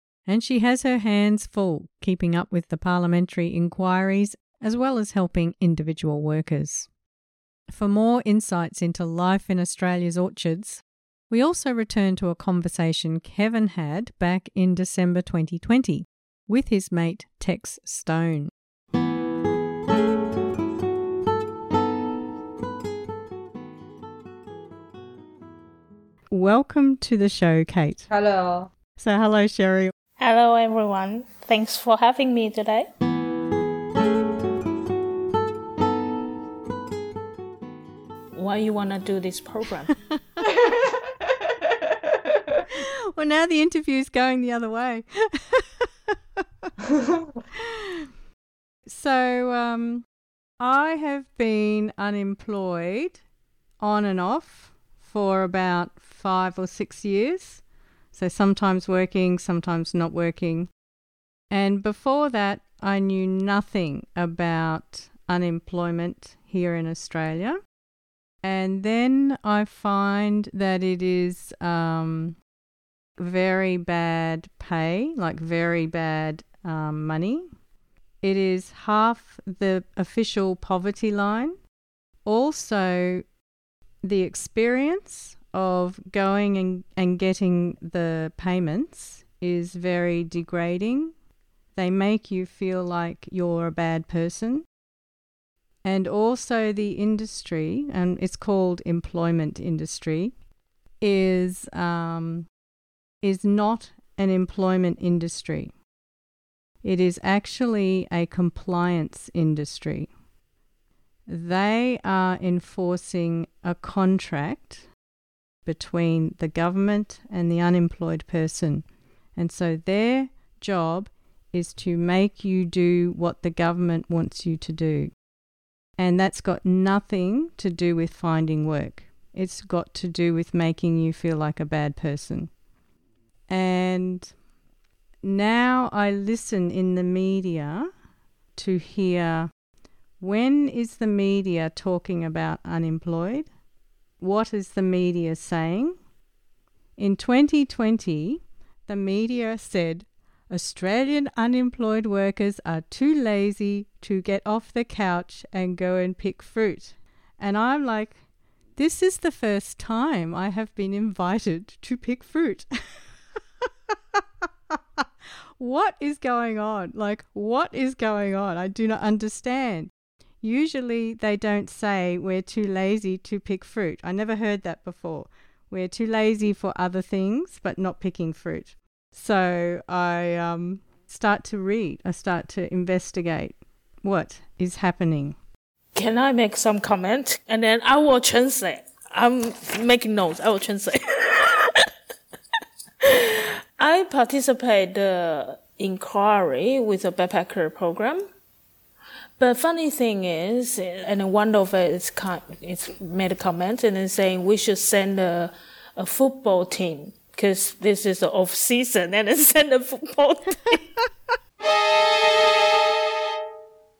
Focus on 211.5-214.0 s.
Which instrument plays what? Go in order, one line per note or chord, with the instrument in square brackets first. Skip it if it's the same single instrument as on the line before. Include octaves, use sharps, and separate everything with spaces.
[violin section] G#4 A4 D#5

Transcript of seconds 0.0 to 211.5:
and she has her hands full keeping up with the parliamentary inquiries as well as helping individual workers. For more insights into life in Australia's orchards, we also return to a conversation Kevin had back in December 2020 with his mate Tex Stone. Welcome to the show, Kate. Hello. So, hello, Sherry. Hello, everyone. Thanks for having me today. Why you wanna do this program? Well, now the interview's going the other way. so, um, I have been unemployed on and off for about five or six years. So, sometimes working, sometimes not working. And before that, I knew nothing about unemployment here in Australia. And then I find that it is um, very bad pay, like very bad um, money. It is half the official poverty line. Also, the experience of going and, and getting the payments is very degrading. They make you feel like you're a bad person. And also, the industry, and it's called employment industry, is um, is not an employment industry. It is actually a compliance industry. They are enforcing a contract between the government and the unemployed person. And so their job is to make you do what the government wants you to do. And that's got nothing to do with finding work. It's got to do with making you feel like a bad person. And now I listen in the media to hear When is the media talking about unemployed? What is the media saying? In 2020, the media said Australian unemployed workers are too lazy to get off the couch and go and pick fruit. And I'm like, this is the first time I have been invited to pick fruit. what is going on? Like, what is going on? I do not understand. Usually they don't say we're too lazy to pick fruit. I never heard that before. We're too lazy for other things, but not picking fruit. So I um, start to read, I start to investigate what is happening. Can I make some comment? And then I will translate. I'm making notes. I will translate. I participate the inquiry with a backpacker program. But funny thing is, and one of it is it's made a comment and then saying we should send a, a football team because this is the off season and it's send a football